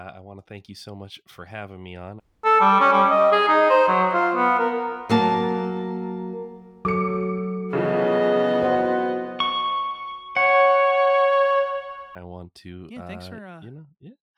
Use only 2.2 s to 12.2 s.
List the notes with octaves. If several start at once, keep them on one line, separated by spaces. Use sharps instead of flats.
A4
G3
C#4
G3
D#5
G#4
D#4
C5
F#3
F4
B3
A#4
F#3 A#3 A5
F#3 A4 D6 C#7
C#3 E3 F3 B3 G#4 D#5
F#4 C5 F#5
C#6
C#5 F#5